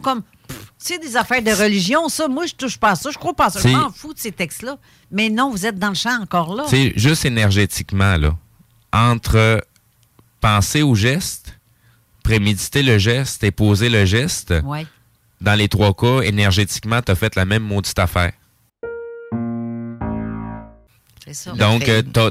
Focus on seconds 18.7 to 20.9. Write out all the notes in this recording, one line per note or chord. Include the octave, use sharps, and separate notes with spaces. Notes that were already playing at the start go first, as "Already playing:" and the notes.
A#4
A#2
A1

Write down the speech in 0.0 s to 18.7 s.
comme C'est des affaires de religion, ça. Moi, je touche pas à ça. Je crois pas à ça. Je m'en fous de ces textes-là. Mais non, vous êtes dans le champ encore là. C'est juste énergétiquement, là. Entre penser au geste, préméditer le geste et poser le geste, Ouais, dans les trois cas, énergétiquement, tu as fait la même maudite affaire.